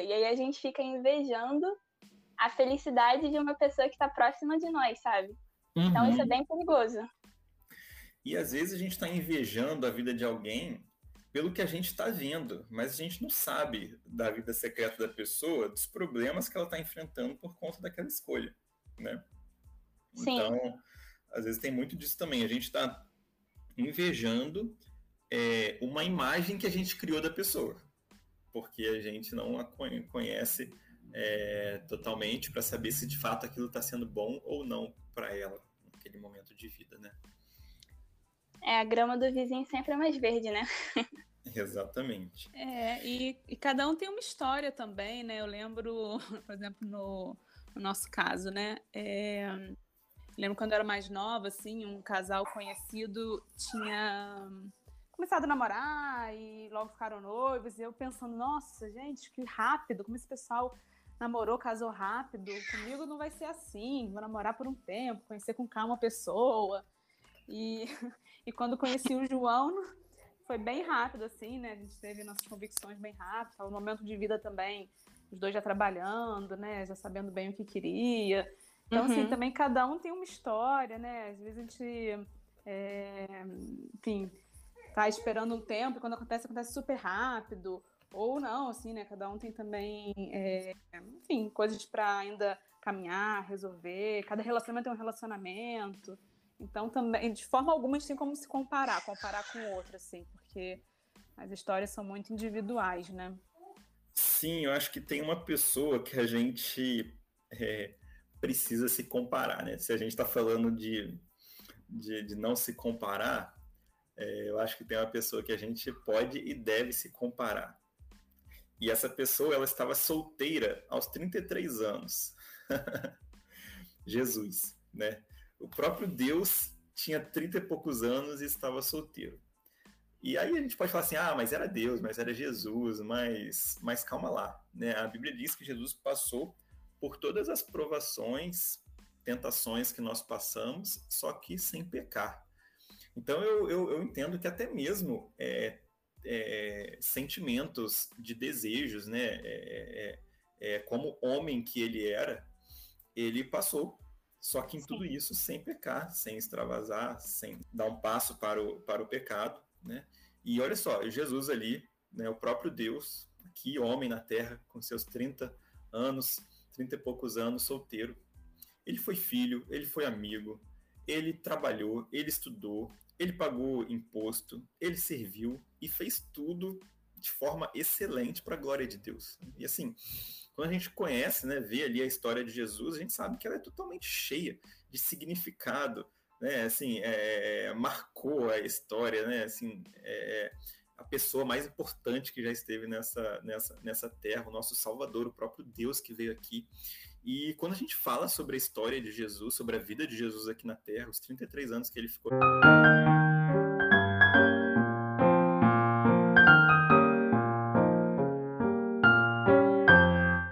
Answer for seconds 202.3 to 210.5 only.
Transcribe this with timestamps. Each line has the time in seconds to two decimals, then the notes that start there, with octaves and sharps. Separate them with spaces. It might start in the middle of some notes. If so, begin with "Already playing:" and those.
Already playing: C3
202.41 D#6
202.62 D#3 A#3 D#4 F6
202.84 G6
203.06 D#3
203.48 G3 C#4
203.80 G6
203.91 G2 G#6
204.21 G#6
204.34 G3 A#3 C#4 G6
204.76 A#2
205.19 F3 C4
205.62 A#2
206.05 F3 A#3
206.36 G6
206.47 D#3 F6
206.69 D#6
206.90 G3 A#3 C#4 D#6
207.32 A#2
207.75 F3 A#3 D#4
208.18 C#3
208.60 G3 A#3
209.03 A#2 F6
209.46 G3 C#4
209.88 F2 G6